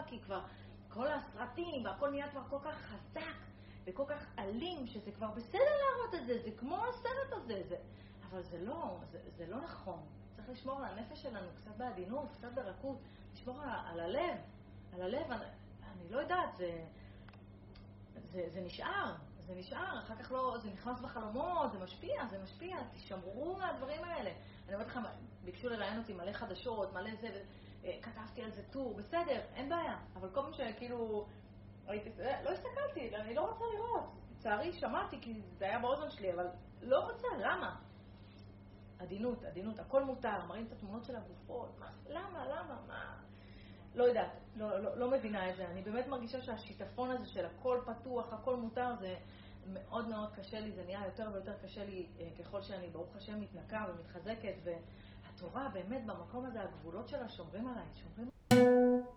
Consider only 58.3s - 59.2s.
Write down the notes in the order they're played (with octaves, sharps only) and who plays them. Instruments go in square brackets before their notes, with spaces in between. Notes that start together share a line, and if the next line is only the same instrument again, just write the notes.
[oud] B3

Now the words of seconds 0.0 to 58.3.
כי כבר כל הסרטים והכל נהיה כבר כל כך חזק. וכל כך אלים, שזה כבר בסדר להראות את זה, זה כמו הסרט הזה, זה... אבל זה לא, זה, זה לא נכון. צריך לשמור על הנפש שלנו קצת בעדינות, קצת ברכות, לשמור על, על הלב, על הלב, אני, אני לא יודעת, זה, זה, זה נשאר, זה נשאר, אחר כך לא, זה נכנס בחלומות, זה משפיע, זה משפיע, תשמרו מהדברים האלה. אני אומרת לכם, ביקשו לראיין אותי מלא חדשות, מלא זה, כתבתי על זה טור, בסדר, אין בעיה, אבל כל מי שכאילו... ראיתי, לא הסתכלתי, אני לא רוצה לראות. לצערי שמעתי כי זה היה באוזן שלי, אבל לא רוצה, למה? עדינות, עדינות, הכל מותר, מראים את התמונות של הגופות, מה, למה, למה, מה? לא יודעת, לא, לא, לא מבינה את זה. אני באמת מרגישה שהשיטפון הזה של הכל פתוח, הכל מותר, זה מאוד מאוד קשה לי, זה נהיה יותר ויותר קשה לי ככל שאני, ברוך השם, מתנקה ומתחזקת, והתורה באמת במקום הזה, הגבולות שלה שומרים עליי, שומרים